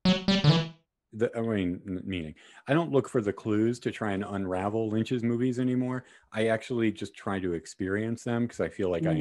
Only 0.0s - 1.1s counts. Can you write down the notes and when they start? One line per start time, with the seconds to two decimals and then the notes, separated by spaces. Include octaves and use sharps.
0.05 F#3
0.28 G3
0.44 D3
0.49 E3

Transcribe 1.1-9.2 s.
the i mean meaning i don't look for the clues to try and unravel lynch's movies anymore i actually just try to experience them because i feel like i Mm.